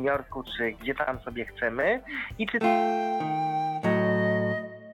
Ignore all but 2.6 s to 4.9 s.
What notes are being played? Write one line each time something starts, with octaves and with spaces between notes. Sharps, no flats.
A3 F4 G5
D#3
A2 F#3 D#5